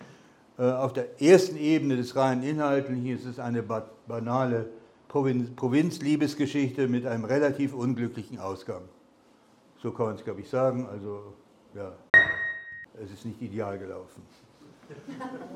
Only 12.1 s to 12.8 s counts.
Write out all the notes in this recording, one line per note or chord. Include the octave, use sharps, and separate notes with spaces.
A#6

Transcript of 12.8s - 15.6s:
es ist nicht ideal gelaufen.